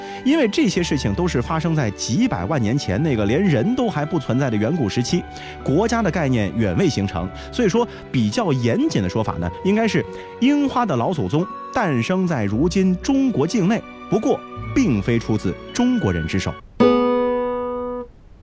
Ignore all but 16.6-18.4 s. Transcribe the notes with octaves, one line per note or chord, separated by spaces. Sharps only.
B3 G#4 B4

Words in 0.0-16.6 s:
因为这些事情都是发生在几百万年前那个连人都还不存在的远古时期，国家的概念远未形成，所以说比较严谨的说法呢，应该是樱花的老祖宗诞生在如今中国境内。不过，并非出自中国人之手。